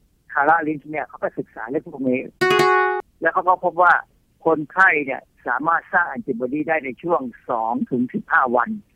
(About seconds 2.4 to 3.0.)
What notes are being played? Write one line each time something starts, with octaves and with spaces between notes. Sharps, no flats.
F#4
G#4
F#4